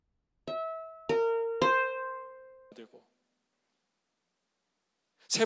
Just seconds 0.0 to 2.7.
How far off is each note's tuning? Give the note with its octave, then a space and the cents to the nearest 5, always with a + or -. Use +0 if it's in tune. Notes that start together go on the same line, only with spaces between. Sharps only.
E5 -25
A#4 -25
C5 +0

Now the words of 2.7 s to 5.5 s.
되고. 세